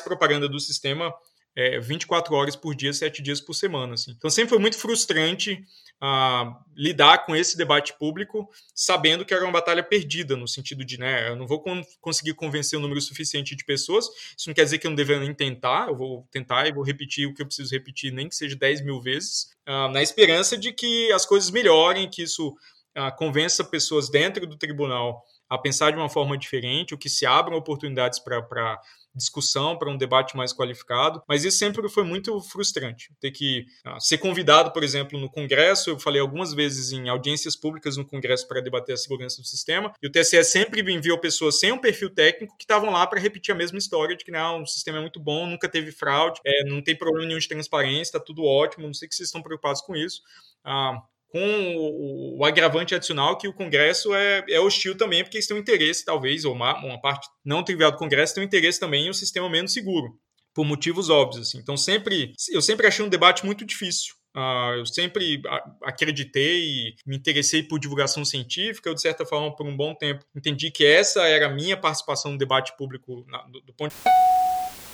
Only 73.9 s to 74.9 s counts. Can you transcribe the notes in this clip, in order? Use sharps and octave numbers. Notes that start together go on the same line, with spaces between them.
F#5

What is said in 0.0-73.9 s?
propaganda do sistema é, 24 horas por dia, 7 dias por semana. Assim. Então sempre foi muito frustrante uh, lidar com esse debate público, sabendo que era uma batalha perdida, no sentido de, né, eu não vou con conseguir convencer o um número suficiente de pessoas, isso não quer dizer que eu não deveria nem tentar, eu vou tentar e vou repetir o que eu preciso repetir, nem que seja 10 mil vezes, uh, na esperança de que as coisas melhorem, que isso uh, convença pessoas dentro do tribunal a pensar de uma forma diferente, o que se abram oportunidades para discussão, para um debate mais qualificado, mas isso sempre foi muito frustrante. Ter que ah, ser convidado, por exemplo, no Congresso, eu falei algumas vezes em audiências públicas no Congresso para debater a segurança do sistema, e o TSE sempre enviou pessoas sem um perfil técnico que estavam lá para repetir a mesma história de que não, o sistema é muito bom, nunca teve fraude, é, não tem problema nenhum de transparência, está tudo ótimo, não sei que vocês estão preocupados com isso. Ah, com o, o, agravante adicional que o Congresso é, é, hostil também, porque eles têm um interesse, talvez, ou uma, uma parte não trivial do Congresso tem um interesse também em um sistema menos seguro, por motivos óbvios. Assim. Então, sempre, eu sempre achei um debate muito difícil. Uh, eu sempre acreditei e me interessei por divulgação científica. Eu, de certa forma, por um bom tempo, entendi que essa era a minha participação no debate público na, do, do, ponto